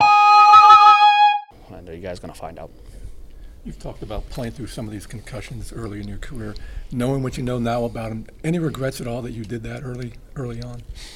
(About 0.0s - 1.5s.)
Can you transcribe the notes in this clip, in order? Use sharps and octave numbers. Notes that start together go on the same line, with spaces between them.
G#5 D#6